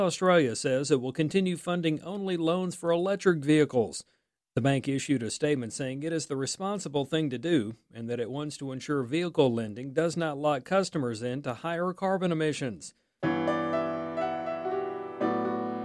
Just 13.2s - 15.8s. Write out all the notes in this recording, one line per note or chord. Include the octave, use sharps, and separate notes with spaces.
G2 E3 B3 C#5
D5
E5
E5
F#5
E5
F#4
G4
A2 F#3 B3 D5
F#4